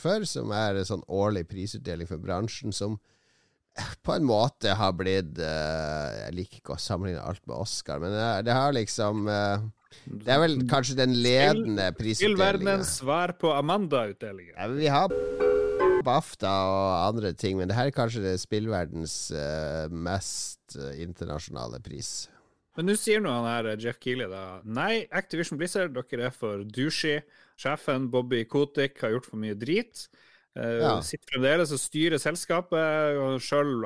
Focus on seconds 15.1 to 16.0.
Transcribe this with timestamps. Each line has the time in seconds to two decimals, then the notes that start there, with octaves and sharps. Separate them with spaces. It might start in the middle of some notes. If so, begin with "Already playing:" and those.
Already playing: C#4 G#4 B4
15.40 C#4 G#4 B4
15.80 D#4 F#4 C#5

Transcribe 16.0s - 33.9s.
BAFTA og andre ting, men det her er kanskje det spillverdens uh, mest internasjonale pris. Men nå sier nå han her Jeff Keeley da Nei, Activision Blizzard, dere er for douchey. Sjefen Bobby Kotick har gjort for mye drit. Uh, Ja. Sitter fremdeles og styrer selskapet, og sjøl